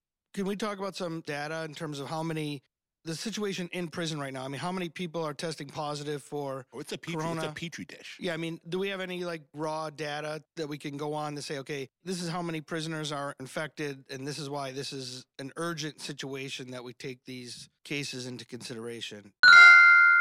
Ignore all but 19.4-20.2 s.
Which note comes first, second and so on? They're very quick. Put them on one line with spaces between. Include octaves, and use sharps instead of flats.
F#6 F6 C7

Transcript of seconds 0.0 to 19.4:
Can we talk about some data in terms of how many the situation in prison right now. I mean, how many people are testing positive for oh, it's a petri, corona? It's a petri dish. Yeah, I mean, do we have any like raw data that we can go on to say, okay, this is how many prisoners are infected, and this is why this is an urgent situation that we take these cases into consideration?